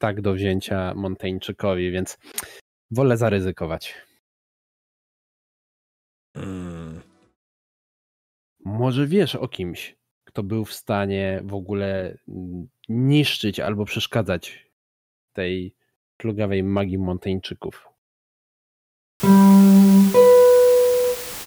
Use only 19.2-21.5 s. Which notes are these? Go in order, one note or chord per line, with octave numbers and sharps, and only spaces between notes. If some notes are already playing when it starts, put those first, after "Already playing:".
G3
B4